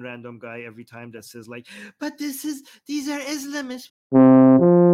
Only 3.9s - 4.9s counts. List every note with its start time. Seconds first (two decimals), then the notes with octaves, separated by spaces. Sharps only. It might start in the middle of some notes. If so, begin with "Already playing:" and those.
4.13 C3
4.59 F3